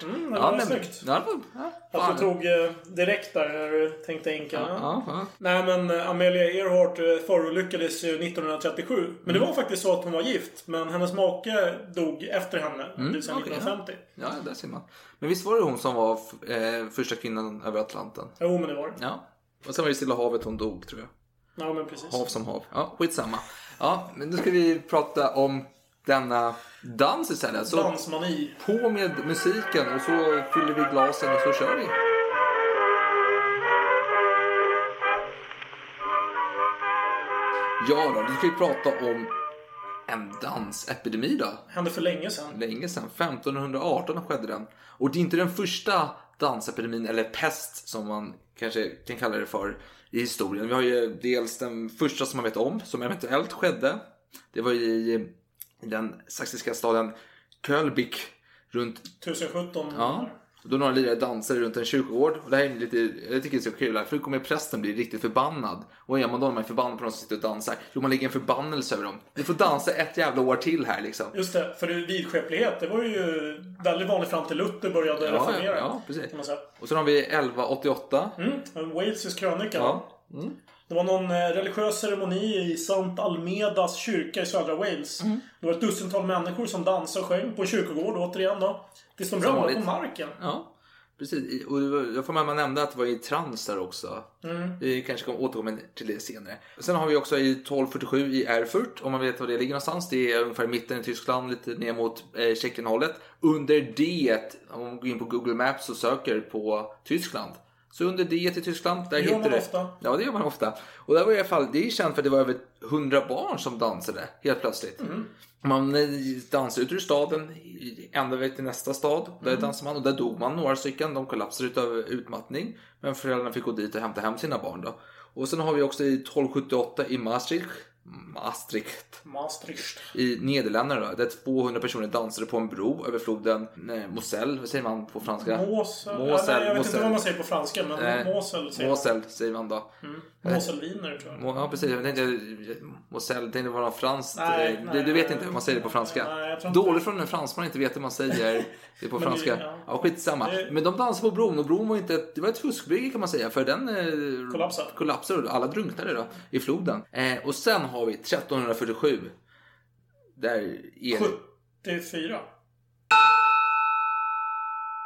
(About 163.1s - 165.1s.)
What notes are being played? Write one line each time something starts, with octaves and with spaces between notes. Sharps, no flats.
A5 E6 F#6 D#7 E7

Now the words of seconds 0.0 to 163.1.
Mm, det ja, var men, snyggt. Ja, det var, ja, Att du tog eh, direkt där när du tänkte enka. Ja, ja. Nej men eh, Amelia Earhart eh, förolyckades ju 1937. Men det var faktiskt så att hon var gift. Men hennes make dog efter henne. det vill säga okej, 1950. Ja, där ser man. Men visst var det hon som var eh, första kvinnan över Atlanten? Jo men det var det. Ja. Och sen var det Stilla havet hon dog tror jag. Ja men precis. Hav som hav. Ja, skitsamma. Ja, men nu ska vi prata om denna dans istället. Så Dansmani. på med musiken och så fyller vi glasen och så kör vi. Ja då, nu ska vi prata om en dansepidemi då. Hände för länge sedan. Länge sedan, 1518 skedde den. Och det är inte den första dansepidemin, eller pest som man kanske kan kalla det för, i historien. Vi har ju dels den första som man vet om, som eventuellt skedde. Det var i den saxiska staden Kölbik runt 1017. Ja. Då några lirare dansade runt en kyrkogård. Och det här är lite, jag tycker det är så kul. här, För då kommer prästen bli riktigt förbannad. Och gör man då när man är förbannad på någon som sitter och dansar? Jo, man lägger en förbannelse över dem. Ni får dansa ett jävla år till här liksom. Just det, för vidskeplighet det var ju väldigt vanligt fram till Luther började Ja, reformera. ja, precis. Och sen har vi 1188. Mm, en Wales krönika. Ja. Det var någon eh, religiös ceremoni i Sant Almedas kyrka i södra Wales. Mm. Det var ett dussintal människor som dansade och sjöng på en kyrkogård återigen då. Tills de ramlade på marken. Ja, precis. Och det jag får med att man nämnde att det var i trans där också. Vi kanske kommer återkomma till det senare. Sen har vi också i 1247 i Erfurt, om man vet var det ligger någonstans. Det är ungefär i mitten i Tyskland, lite ner mot eh, Tjeckienhållet. Under D, om man går in på Google Maps och söker på Tyskland. Så under D i Tyskland, där Det gör man du... ofta. Ja, det gör man ofta. Och där var i alla fall, det är känt för att det var över 100 barn som dansade helt plötsligt. Mm. Man eh, dansade ut ur staden, ända väg till nästa stad. Där Mm. dansade man och där dog man några stycken. De kollapsade utav utmattning. Men föräldrarna fick gå dit och hämta hem sina barn då. Och sen har vi också i 1278 i Maastricht, Maastricht Maastricht. i Nederländerna då, där 200 personer dansade på en bro över floden eh, Moselle. Vad säger man på franska? Mosel. Mosel, ja, nej, jag vet Mosel. inte vad man säger på franska, men Eh, Mosel säger Mosel säger man då. man. Moselviner tror jag. Ja precis, jag tänkte Moselle, jag tänkte det var något franskt. Nej, Eh, nej, du, du vet nej. inte hur man säger det på franska? Nej, Dåligt från en fransman inte vet hur man säger det på Men det- franska. ja. Ja, skitsamma. Det- Men de dansade på bron och bron var inte ett, det var ett fuskbygge kan man säga. För den eh, Kollapsade. kollapsade och alla drunknade då i floden. Eh, och sen har vi 1347. Där är det... 74.